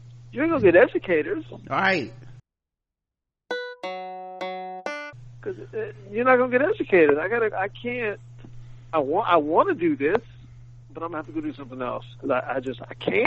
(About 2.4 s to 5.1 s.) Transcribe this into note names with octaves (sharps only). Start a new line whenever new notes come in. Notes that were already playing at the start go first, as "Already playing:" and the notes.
B4
F#3
F#3
D4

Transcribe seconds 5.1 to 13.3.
because you're not gonna get educated. I gotta. I can't. I want. I want to do this, but I'm gonna have to go do something else because I, I just I can't.